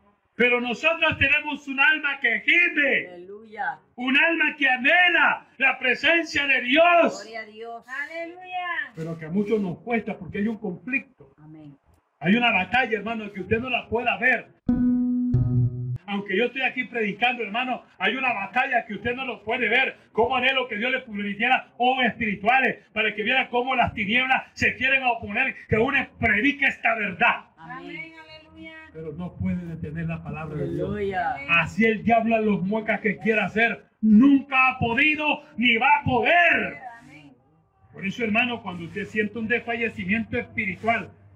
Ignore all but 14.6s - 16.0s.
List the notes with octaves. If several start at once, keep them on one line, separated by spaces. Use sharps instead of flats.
B3
B2
B2